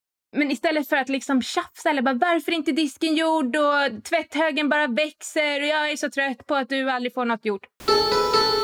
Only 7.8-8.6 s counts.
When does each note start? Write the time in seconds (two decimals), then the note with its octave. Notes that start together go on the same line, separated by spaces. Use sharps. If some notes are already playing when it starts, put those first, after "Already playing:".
7.88 G#4 A4
8.12 G#4 B4
8.34 G#4 A4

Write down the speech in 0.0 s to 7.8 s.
Men istället för att liksom tjafsa eller bara varför är inte disken gjord och tvätthögen bara växer och jag är så trött på att du aldrig får något gjort.